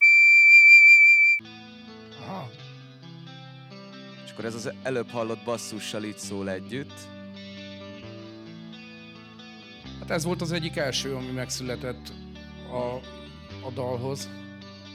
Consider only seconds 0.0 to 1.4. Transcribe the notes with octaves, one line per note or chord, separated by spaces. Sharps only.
D7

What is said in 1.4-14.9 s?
Aha. És akkor ez az előbb hallott basszussal így szól együtt. Hát ez volt az egyik első, ami megszületett a, a dalhoz.